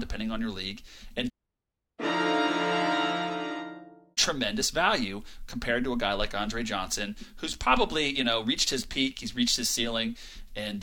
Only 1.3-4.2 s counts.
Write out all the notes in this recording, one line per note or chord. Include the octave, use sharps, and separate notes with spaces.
D3 F3 D#4 E4 F5 A#5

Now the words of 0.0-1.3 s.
depending on your league, and